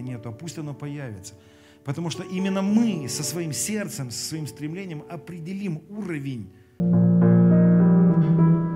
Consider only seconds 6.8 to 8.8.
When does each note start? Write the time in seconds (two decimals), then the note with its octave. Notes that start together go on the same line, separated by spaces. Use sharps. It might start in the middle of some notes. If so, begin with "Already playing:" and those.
Already playing: A#2 F3 A#3
6.93 A#2
7.22 A#2
7.51 D#4
7.80 G3
8.09 E3 E4
8.21 D#3
8.31 E3
8.38 E4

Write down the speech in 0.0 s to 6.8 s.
нет, а пусть оно появится. Потому что именно мы со своим сердцем, со своим стремлением определим уровень